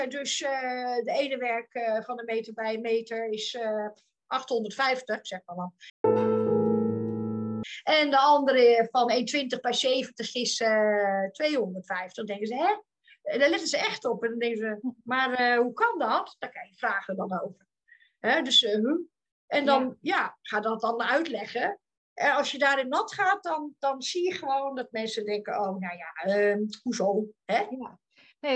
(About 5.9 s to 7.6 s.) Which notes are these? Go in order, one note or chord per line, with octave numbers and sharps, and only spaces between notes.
A2 A4 B4
E3 A3 G#4 A#4
A2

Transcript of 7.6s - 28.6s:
En de andere van 1,20 bij 70 is 250. Dan denken ze, hè? Daar letten ze echt op. En dan denken ze, maar hoe kan dat? Daar krijg je vragen dan over. Hè? Dus, en dan, ja. ja, ga dat dan uitleggen. En als je daarin nat gaat, dan, dan zie je gewoon dat mensen denken, oh, nou ja, uh, hoezo? Hè? Ja. Nee,